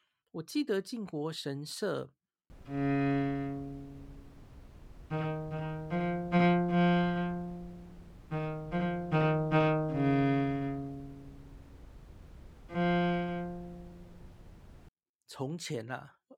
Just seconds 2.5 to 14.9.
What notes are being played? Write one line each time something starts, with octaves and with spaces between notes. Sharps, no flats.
C#3
D#3
D#3
F3
F3
F3
D#3
F3
D#3
D#3
C#3
F3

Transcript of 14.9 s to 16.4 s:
从前啊，